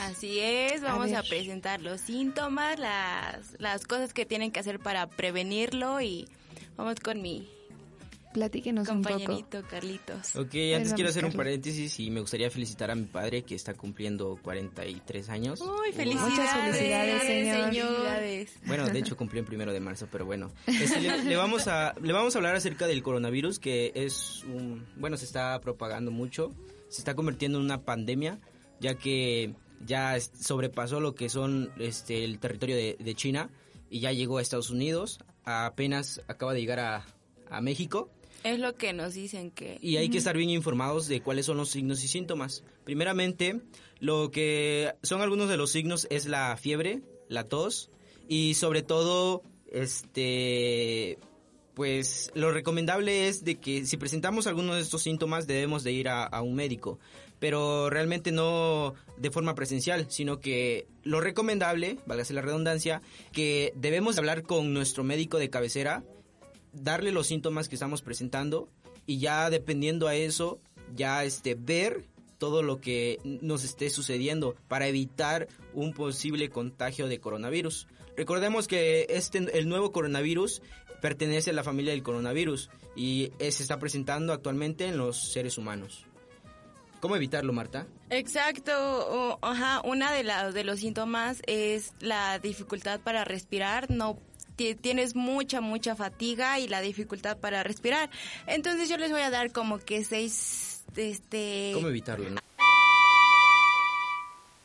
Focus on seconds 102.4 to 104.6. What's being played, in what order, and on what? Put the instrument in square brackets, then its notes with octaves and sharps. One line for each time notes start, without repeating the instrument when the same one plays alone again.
[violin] B5 D6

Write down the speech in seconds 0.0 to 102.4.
Así es, vamos A a, presentar los síntomas, las, las cosas que tienen que hacer para prevenirlo y vamos con mi Platíquenos un poco. compañerito Carlitos. Ok, Ahí antes quiero hacer un paréntesis y me gustaría felicitar a mi padre que está cumpliendo 43 años. Uy, felicidades. Muchas felicidades, señor. Felicidades. Bueno, de hecho cumplió en primero de marzo, pero bueno. Este, le, le vamos a, le vamos a hablar acerca del coronavirus, que es un, bueno, se está propagando mucho, se está convirtiendo en una pandemia, ya que ya sobrepasó lo que son este el territorio de, de China y ya llegó a Estados Unidos, apenas acaba de llegar a, a México. Es lo que nos dicen que... Y hay que estar bien informados de cuáles son los signos y síntomas. Primeramente, lo que son algunos de los signos es la fiebre, la tos y sobre todo, este, pues lo recomendable es de que si presentamos alguno de estos síntomas debemos de ir a, a un médico, pero realmente no de forma presencial, sino que lo recomendable, válgase la redundancia, que debemos hablar con nuestro médico de cabecera darle los síntomas que estamos presentando y ya dependiendo a eso, ya este ver todo lo que nos esté sucediendo para evitar un posible contagio de coronavirus. Recordemos que este el nuevo coronavirus pertenece a la familia del coronavirus y eh, se está presentando actualmente en los seres humanos. ¿Cómo evitarlo, Marta? Exacto, ajá, una de las de los síntomas es la dificultad para respirar, no tienes mucha mucha fatiga y la dificultad para respirar. Entonces yo les voy a dar como que seis este ¿Cómo evitarlo, no?